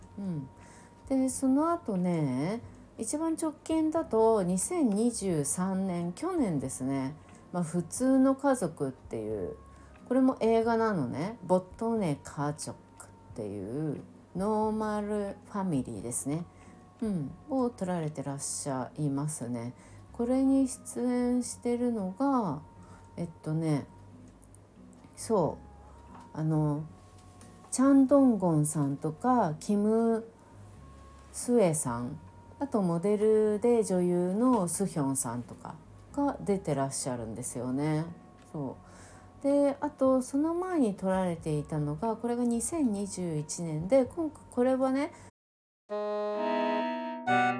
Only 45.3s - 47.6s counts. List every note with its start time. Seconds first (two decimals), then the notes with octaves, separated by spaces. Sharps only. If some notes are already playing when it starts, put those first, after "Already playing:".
45.90 G#3
46.35 B3 D#4 E4
47.27 B2 G3 F#5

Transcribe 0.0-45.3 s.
うん、でその後ね 一番直近だと2023年去年ですね まあ、普通の家族っていうこれも映画なのね。 보통의 가족っていう normal family ですね、うん、を撮られてらっしゃいますね。これに出演してるのがえっとねそう。あのチャン・ドンゴンさんとかキム・スエさん。あとモデルで女優のスヒョンさんとかが出てらっしゃるんですよね。そう。であとその前に撮られていたのがこれが2021年で今回これはね